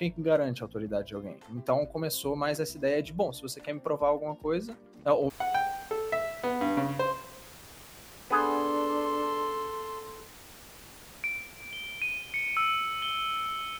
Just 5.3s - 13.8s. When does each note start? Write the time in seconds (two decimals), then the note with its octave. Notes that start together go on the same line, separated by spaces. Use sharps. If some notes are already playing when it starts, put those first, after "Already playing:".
5.40 F#5
5.54 G5
5.91 A4
6.12 E5
6.43 B3
6.61 G2
6.77 C#3
6.99 C5
8.30 B3 D4 G#4 A4 C6
11.24 D7
11.73 G7
12.02 D#7
12.34 C#7
12.57 E6
13.02 G7
13.17 G7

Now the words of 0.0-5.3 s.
Quem garante a autoridade de alguém? Então começou mais essa ideia de, bom, se você quer me provar alguma coisa, ou